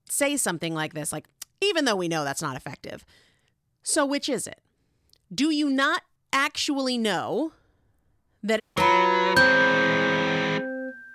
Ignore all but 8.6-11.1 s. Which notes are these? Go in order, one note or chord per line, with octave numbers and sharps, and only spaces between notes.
F#3 F4 B4 C#5 A#5 B5
E3 G#3 C4 G6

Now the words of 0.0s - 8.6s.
say something like this, like, even though we know that's not effective. So, which is it? Do you not actually know that